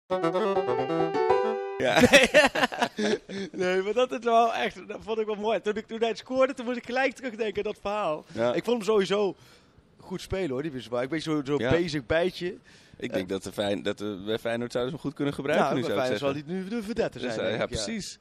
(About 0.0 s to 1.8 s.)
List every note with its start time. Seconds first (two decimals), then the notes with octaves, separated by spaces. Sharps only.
0.11 F#3 F#4
0.23 E3
0.34 F#3
0.39 A3
0.45 G3
0.55 F#3 G4
0.67 B2 A4
0.78 C3 G4
0.89 E3
0.99 G4
1.14 F#4 A4
1.29 G4 B4
1.44 A3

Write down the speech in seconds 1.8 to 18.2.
Ja. Nee, maar dat is wel echt, dat vond ik wel mooi. Toen, ik, toen hij het scoorde, toen moest ik gelijk terugdenken aan dat verhaal. Ja. Ik vond hem sowieso goed spelen hoor, die Bismarck. Ik ben zo, zo Ja. bezig bijtje. Ik denk dat, de Fijn, dat de, bij Feyenoord zouden ze hem goed kunnen gebruiken Nou, nu, zou ik fijn zal hij nu de verdette zijn. Dus, eh, denk ja, ik, precies.